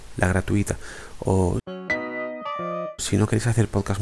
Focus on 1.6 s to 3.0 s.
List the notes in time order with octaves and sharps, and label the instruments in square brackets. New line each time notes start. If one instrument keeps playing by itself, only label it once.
[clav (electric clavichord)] F#3 [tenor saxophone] C#4
[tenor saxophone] B2 [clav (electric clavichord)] B3 D#4 [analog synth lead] D#5 [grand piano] B6
[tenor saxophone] D5 [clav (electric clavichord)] A5
[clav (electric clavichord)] F3